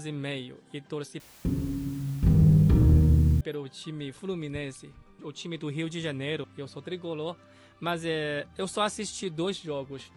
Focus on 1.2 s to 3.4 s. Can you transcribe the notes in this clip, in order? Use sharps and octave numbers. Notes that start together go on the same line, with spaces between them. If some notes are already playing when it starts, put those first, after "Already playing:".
C#3
G2 D#3
D#2 B2